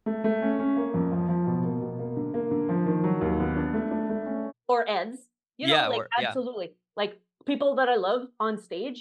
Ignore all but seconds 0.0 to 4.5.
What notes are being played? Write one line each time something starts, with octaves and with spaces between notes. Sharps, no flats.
A3
A3
C#4
C#4
A#3
F2
F3
F3
B2
A#3
B2
A#3
D3
A#3
D3
F3
D#3
F#3
D#2
B3
D4
A3
D4
A3
C#4